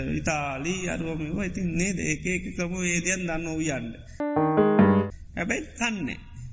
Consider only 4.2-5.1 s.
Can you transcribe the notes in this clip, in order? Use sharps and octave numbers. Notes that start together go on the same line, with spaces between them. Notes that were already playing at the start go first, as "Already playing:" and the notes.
Already playing: D4
D#3
G#3
G2